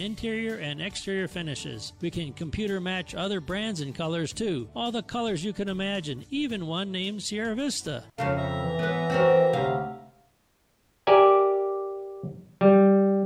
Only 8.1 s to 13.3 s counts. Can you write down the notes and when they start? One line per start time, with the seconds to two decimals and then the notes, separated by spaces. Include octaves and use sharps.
8.18 F2 C#3 A4 F5
8.37 E5 A#5
8.60 E3
8.79 B3 B4
9.10 C4 F#4 A#4
9.53 D2 C3 F5
11.07 G4 A#4 D5 E5 G#5
12.61 G3